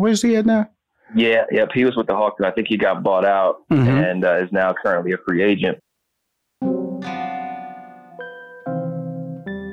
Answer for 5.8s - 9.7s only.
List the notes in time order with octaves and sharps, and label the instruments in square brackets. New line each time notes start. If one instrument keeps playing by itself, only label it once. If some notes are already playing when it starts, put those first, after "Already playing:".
[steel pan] F#3 G3 C4
[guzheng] F3 B3 D4
[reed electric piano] B4 G6
C3 D#3 E3 C4 F5
D#2 G3 A6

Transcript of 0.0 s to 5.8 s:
Where's he at now? Yeah, yep. He was with the Hawks, and I think he got bought out mm-hmm. and uh, is now currently a free agent.